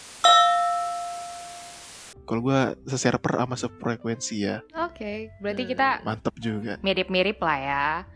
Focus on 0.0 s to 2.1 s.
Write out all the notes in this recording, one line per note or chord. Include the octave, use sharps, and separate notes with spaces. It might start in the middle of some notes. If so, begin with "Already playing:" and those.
F5 E6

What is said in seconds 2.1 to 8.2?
Kalau gua se-server sama sefrekuensi ya Oke, berarti Hmm. kita mantep juga. mirip-mirip lah ya